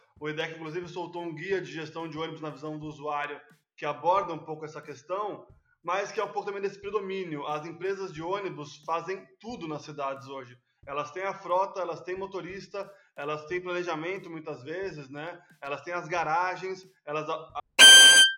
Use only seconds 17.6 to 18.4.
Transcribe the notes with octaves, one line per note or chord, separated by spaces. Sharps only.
G6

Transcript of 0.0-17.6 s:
O IDEC, inclusive, soltou um guia de gestão de ônibus na visão do usuário que aborda um pouco essa questão, mas que é um pouco também desse predomínio. As empresas de ônibus fazem tudo nas cidades hoje. Elas têm a frota, elas têm motorista, elas têm planejamento muitas vezes, né? Elas têm as garagens, elas